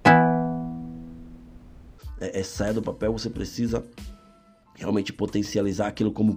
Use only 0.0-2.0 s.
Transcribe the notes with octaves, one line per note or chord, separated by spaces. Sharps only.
E3 B3 E4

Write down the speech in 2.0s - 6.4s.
é, é sair do papel, você precisa realmente potencializar aquilo como